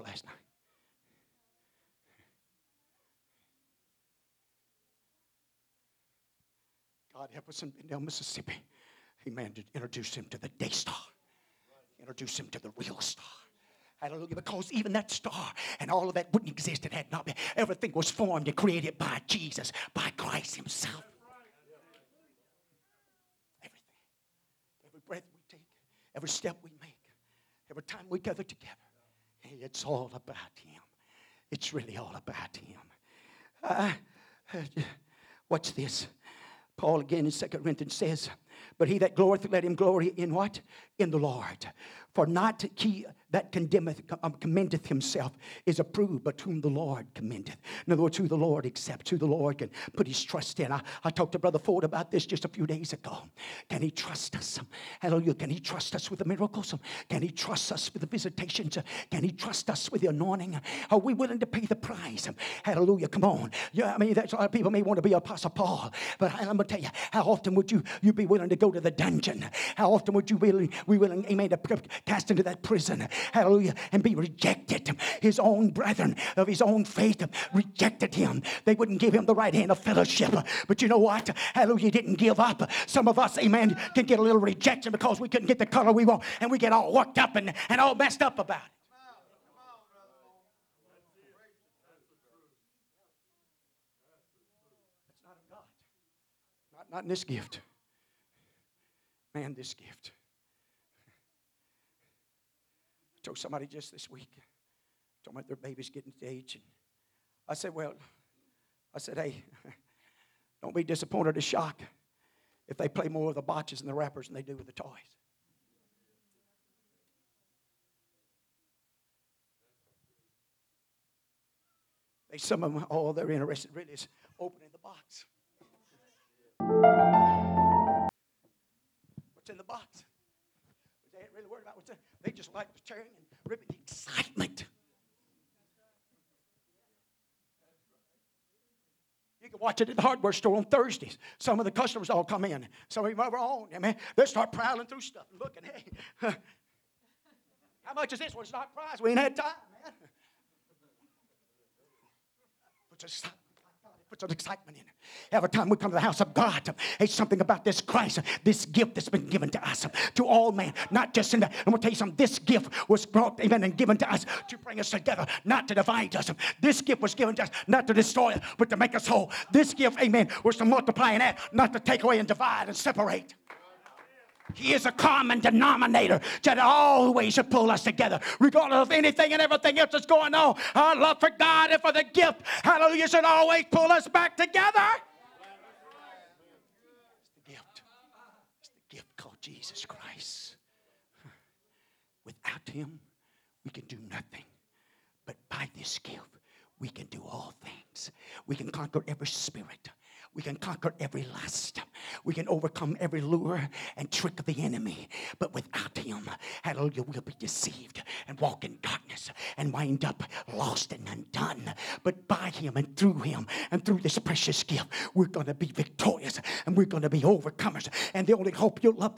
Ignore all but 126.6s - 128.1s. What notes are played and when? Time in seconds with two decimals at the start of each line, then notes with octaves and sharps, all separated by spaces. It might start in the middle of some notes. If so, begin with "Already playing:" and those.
Already playing: A1 D2 F3 G4
126.69 A3 A4
126.83 F5
126.92 F3
126.99 G5
127.13 F1 A5
127.35 F1
127.57 F2 A5
127.72 A#5
127.80 F1
127.87 G5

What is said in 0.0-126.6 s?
last night? God help us in Benndale, Mississippi. Amen. To introduce him to the day star. Introduce him to the real star. Hallelujah. Because even that star and all of that wouldn't exist. It had not been. Everything was formed and created by Jesus, by Christ Himself. Every step we make, every time we gather together. It's all about Him. It's really all about Him. Uh, watch this. Paul again in 2 Corinthians says, But he that glorieth, let him glory in what? In the Lord. For not he that condemneth, um, commendeth himself is approved, but whom the Lord commendeth. In other words, who the Lord accepts, who the Lord can put his trust in. I, I talked to Brother Ford about this just a few days ago. Can he trust us? Hallelujah. Can he trust us with the miracles? Can he trust us with the visitations? Can he trust us with the anointing? Are we willing to pay the price? Hallelujah. Come on. Yeah, I mean, that's a lot of people may want to be Apostle Paul, but I'm going to tell you, how often would you, you be willing to go to the dungeon? How often would you be we willing, amen, cast into that prison? Hallelujah. And be rejected. His own brethren of his own faith rejected him. They wouldn't give him the right hand of fellowship. But you know what? Hallelujah. Didn't give up. Some of us, amen, can get a little rejection because we couldn't get the color we want and we get all worked up and, and all messed up about it. That's not, of God. not in this gift. Man, this gift. I told somebody just this week, told me their baby's getting to age. And I said, Well, I said, Hey, don't be disappointed or shocked if they play more with the boxes and the wrappers than they do with the toys. They, some of them, all they're interested really is opening the box